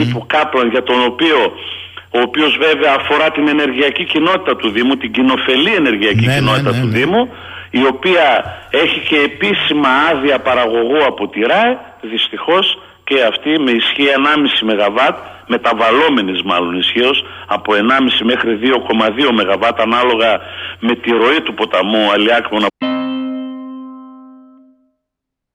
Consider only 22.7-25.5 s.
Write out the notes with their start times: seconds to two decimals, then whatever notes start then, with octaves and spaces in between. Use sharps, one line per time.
22.82 C4 D#5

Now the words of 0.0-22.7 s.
τύπου Κάπλαν για τον οποίο ο οποίος βέβαια αφορά την ενεργειακή κοινότητα του Δήμου, την κοινοφελή ενεργειακή ναι, κοινότητα ναι, ναι, του Δήμου η οποία έχει και επίσημα άδεια παραγωγού από τη ΡΑΕ δυστυχώς και αυτή με ισχύ 1,5 ΜΒ μεταβαλλόμενης μάλλον ισχύως από 1,5 μέχρι 2,2 ΜΒ ανάλογα με τη ροή του ποταμού Αλιάκμονα